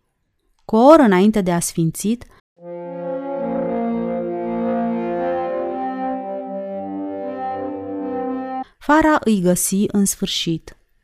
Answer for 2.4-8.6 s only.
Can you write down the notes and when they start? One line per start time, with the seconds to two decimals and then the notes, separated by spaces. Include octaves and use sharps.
2.59 F3
2.85 C#4
3.10 F3
3.36 A#3
3.62 A#3
3.87 F3
4.13 F3
4.39 A#3
4.64 F3
4.90 F4
5.16 C4
5.41 G3
5.67 C4
5.92 G3
6.18 G3
6.44 G3
6.70 G2
6.95 G3
7.21 C4
7.46 G2
7.73 G2
7.97 C4
8.23 C4